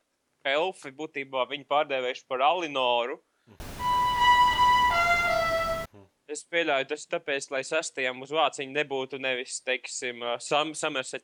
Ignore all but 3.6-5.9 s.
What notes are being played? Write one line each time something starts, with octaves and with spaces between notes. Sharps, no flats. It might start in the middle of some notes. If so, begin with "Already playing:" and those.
B5
B5
B5
F5
E5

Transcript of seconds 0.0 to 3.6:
elfi, būtībā viņi pārdēvējuši par Alinoru.